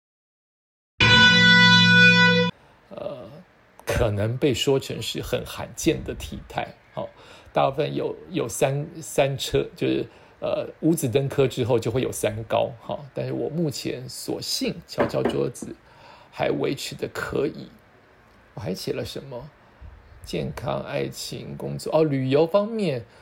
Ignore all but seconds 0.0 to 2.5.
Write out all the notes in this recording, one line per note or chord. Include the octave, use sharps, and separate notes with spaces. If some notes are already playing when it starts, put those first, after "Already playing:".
A2 F3 B4